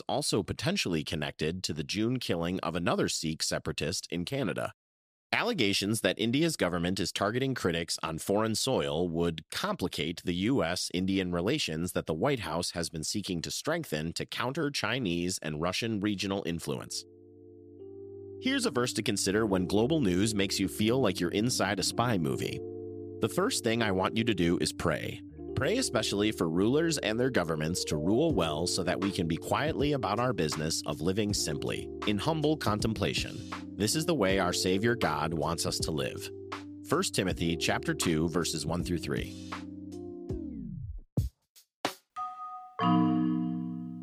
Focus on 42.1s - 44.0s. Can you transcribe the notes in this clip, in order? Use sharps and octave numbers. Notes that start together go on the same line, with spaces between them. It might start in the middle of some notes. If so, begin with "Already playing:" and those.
F#5 D#6
A2 F3 B3 D#4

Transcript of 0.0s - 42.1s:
also potentially connected to the June killing of another Sikh separatist in Canada. Allegations that India's government is targeting critics on foreign soil would complicate the U.S. Indian relations that the White House has been seeking to strengthen to counter Chinese and Russian regional influence. Here's a verse to consider when global news makes you feel like you're inside a spy movie. The first thing I want you to do is pray. Pray especially for rulers and their governments to rule well so that we can be quietly about our business of living simply, in humble contemplation. This is the way our Savior God wants us to live. 1 Timothy chapter 2 verses 1 through 3.